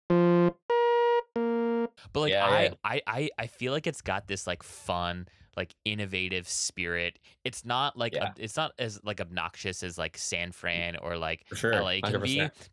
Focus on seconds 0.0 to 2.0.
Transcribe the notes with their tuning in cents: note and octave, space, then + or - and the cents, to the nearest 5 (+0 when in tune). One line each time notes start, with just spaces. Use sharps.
F3 -5
A#4 +35
A#3 +0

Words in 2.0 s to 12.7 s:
But like Yeah, I, yeah. I I I feel like it's got this like fun like innovative spirit. It's not like Yeah. ob- it's not as like obnoxious as like San Fran or like For sure. LA can 100%.